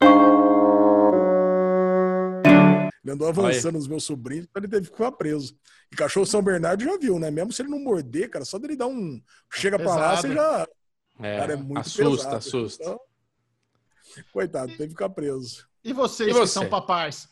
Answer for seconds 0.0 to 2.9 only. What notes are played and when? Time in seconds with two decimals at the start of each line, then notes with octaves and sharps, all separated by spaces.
0.02 G#2 D4 C5 F5 C#6
1.12 F#3
2.45 D3 F#3 D4 E5 D#7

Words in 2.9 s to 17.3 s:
Ele andou avançando nos meus sobrinhos, então ele teve que ficar preso. E cachorro São Bernardo já viu, né? Mesmo se ele não morder, cara, só dele dar um. Chega pra lá, você já. É, cara, é muito assusta, pesado. assusta. Então, Coitado, teve que ficar preso. E vocês e você? que são papais?